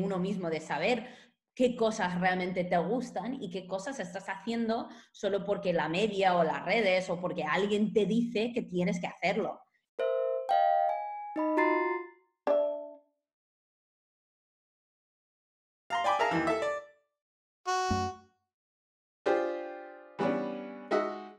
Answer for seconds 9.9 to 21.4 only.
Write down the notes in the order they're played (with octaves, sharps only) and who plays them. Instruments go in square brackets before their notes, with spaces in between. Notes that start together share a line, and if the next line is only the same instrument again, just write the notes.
[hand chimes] A#4 C5 E5
D#5 F5 G5
G#5
D#4 D#5 B5
F4 F#4 A#5 C6 A6 C7
[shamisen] D4 E5
[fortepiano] F5 A#5 C6
D5 G5 G#5 B5 D6
G#4 A#4 E5 F5 A5 A#5
D#2 E3
A4 E5
D5
[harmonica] F#4
[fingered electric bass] F#2 A3
[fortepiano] D4 F4 G4 G#4 C5
E3 G3 B3 C#4 D4
G#3 D#4 F#4 D#5 E5 F#5